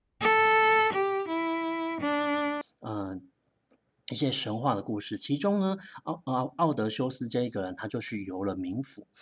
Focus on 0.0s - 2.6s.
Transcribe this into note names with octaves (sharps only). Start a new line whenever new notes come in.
A4
G4
E4
D4